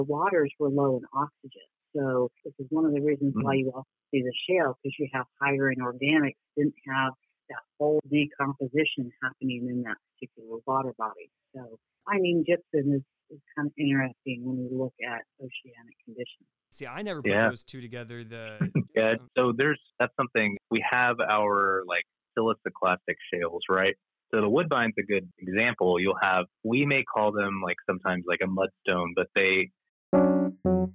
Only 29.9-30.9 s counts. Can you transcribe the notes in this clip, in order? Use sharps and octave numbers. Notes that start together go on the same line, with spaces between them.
F#3 C#4 D4
F2 F#3